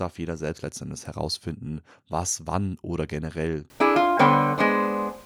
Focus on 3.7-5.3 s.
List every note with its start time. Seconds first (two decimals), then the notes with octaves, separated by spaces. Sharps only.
3.80 D4 E4 G#4
3.96 F4
4.19 D3 G3 B3 C5 C#5 G5
4.58 G#3 B3 D4 C5